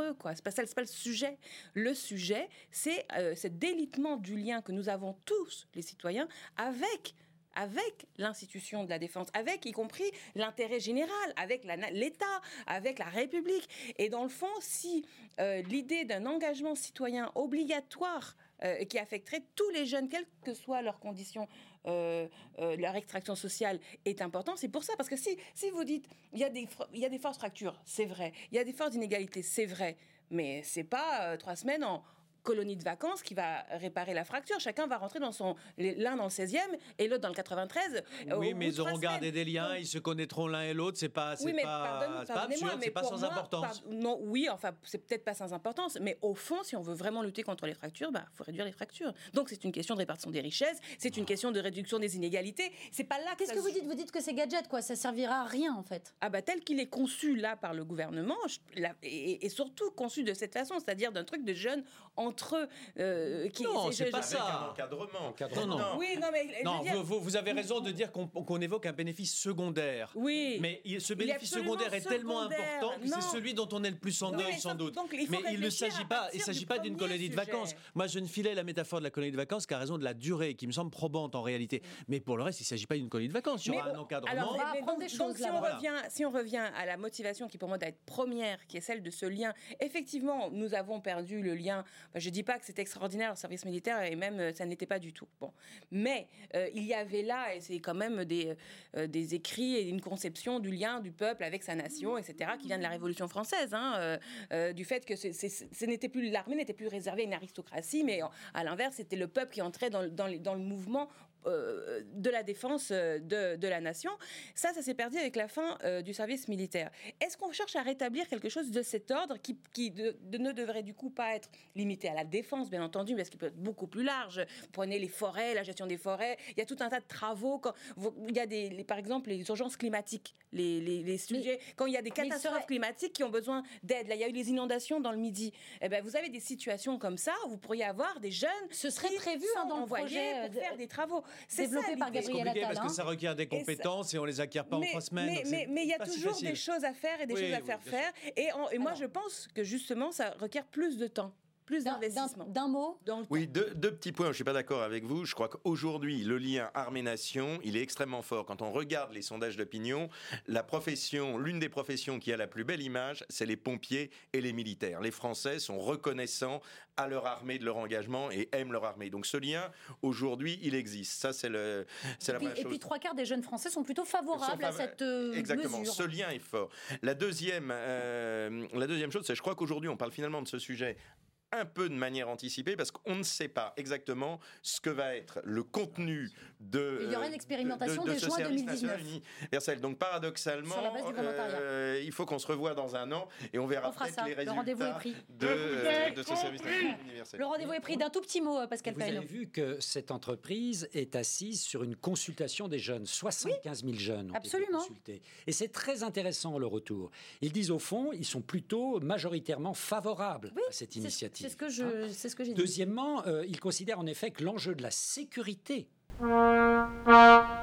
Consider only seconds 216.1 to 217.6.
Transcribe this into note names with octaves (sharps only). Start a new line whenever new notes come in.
A#3
A#3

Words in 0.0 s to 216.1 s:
eux. Ce n'est pas, pas le sujet. Le sujet, c'est ce délitement du lien que nous avons tous, les citoyens, avec avec l'institution de la défense, avec y compris l'intérêt général, avec l'État, avec la République. Et dans le fond, si euh, l'idée d'un engagement citoyen obligatoire euh, qui affecterait tous les jeunes, quelles que soient leurs conditions, euh, leur extraction sociale, est importante, c'est pour ça. Parce que si, si vous dites, il y, a des, il y a des forces fractures, c'est vrai, il y a des forces d'inégalité, c'est vrai, mais c'est pas trois semaines en, colonie de vacances qui va réparer la fracture. Chacun va rentrer dans son. L'un dans le 16e et l'autre dans le 93. Oui, mais ils auront gardé des liens, ils se connaîtront l'un et l'autre. C'est pas, c'est pas, pas absurde, c'est pas sans importance. non, oui, enfin, c'est peut-être pas sans importance, mais au fond, si on veut vraiment lutter contre les fractures, il bah, faut réduire les fractures. Donc c'est une question de répartition des richesses, c'est une question de réduction des inégalités. C'est pas là. Qu'est-ce que vous dites? Vous dites que c'est gadget, quoi. Ça servira à rien, en fait. Ah bah tel qu'il est conçu là par le gouvernement, et, et, surtout conçu de cette façon, c'est-à-dire d'un truc de jeunes entre euh, qui, non, c'est pas ça. Un encadrement. Non, non. Oui, non, mais non, vous, vous, avez raison de dire qu'on évoque un bénéfice secondaire. Oui. Mais ce bénéfice secondaire est tellement important que c'est celui dont on est le plus en deuil, sans doute. mais il ne s'agit pas, il s'agit pas d'une colonie de vacances. Moi, je ne filais la métaphore de la colonie de vacances qu'à raison de la durée, qui me semble probante en réalité. Mais pour le reste, il ne s'agit pas d'une colonie de vacances. Il y aura un encadrement. Alors, donc, si, on revient, si on revient à la motivation qui pour moi doit être première, qui est celle de ce lien, effectivement, nous avons perdu le lien. Je dis pas que c'est extraordinaire le service militaire et même euh, ça n'était pas du tout. Bon, mais euh, il y avait là et c'est quand même des euh, des écrits et une conception du lien du peuple avec sa nation, etc. qui vient de la Révolution française, hein, du fait que ce n'était plus l'armée n'était plus réservée à une aristocratie, mais à l'inverse c'était le peuple qui entrait dans, dans le mouvement euh, de la défense euh, de, la nation. Ça, ça s'est perdu avec la fin euh, du service militaire. Est-ce qu'on cherche à rétablir quelque chose de cet ordre qui, qui ne devrait du coup pas être limité à la défense, bien entendu, mais ce qui peut être beaucoup plus large? Vous prenez les forêts, la gestion des forêts, il y a tout un tas de travaux. Quand, il y a des, par exemple les urgences climatiques, les, les, sujets, quand il y a des catastrophes climatiques qui ont besoin d'aide. Là, il y a eu les inondations dans le Midi. Eh ben, vous avez des situations comme ça où vous pourriez avoir des jeunes. Ce serait prévu hein, dans le projet pour faire des travaux. C'est développé par Gabriel Attal. parce que ça requiert des compétences et, on les acquiert pas en trois semaines. Mais il y a toujours des choses à faire et des choses à faire faire. Et, moi, je pense que justement, ça requiert plus de temps plus d'investissement. D'un mot Oui, deux, petits points. Je ne suis pas d'accord avec vous. Je crois qu'aujourd'hui, le lien armée-nation, il est extrêmement fort. Quand on regarde les sondages d'opinion, la profession, l'une des professions qui a la plus belle image, c'est les pompiers et les militaires. Les Français sont reconnaissants à leur armée de leur engagement et aiment leur armée. Donc ce lien, aujourd'hui, il existe. Ça, c'est le, c'est la première chose. Et puis trois quarts des jeunes Français sont plutôt favorables à cette euh, Exactement. Ce lien est fort. La deuxième, euh, la deuxième chose, c'est je crois qu'aujourd'hui, on parle finalement de ce sujet un peu de manière anticipée parce qu'on ne sait pas exactement ce que va être le contenu de. Il y aura une expérimentation de, de, juin 2019. Universel. Donc paradoxalement, euh, il faut qu'on se revoie dans un an et on verra peut-être les résultats de, de, ce service universel. Le rendez-vous est pris d'un tout petit mot, euh, Pascal Vous avez vu que cette entreprise est assise sur une consultation des jeunes. 75 000 jeunes ont Absolument. été consultés. Et c'est très intéressant le retour. Ils disent au fond, ils sont plutôt majoritairement favorables à cette initiative. C'est ce que je, hein c'est ce que j'ai dit. Deuxièmement, euh, ils considèrent en effet que l'enjeu de la sécurité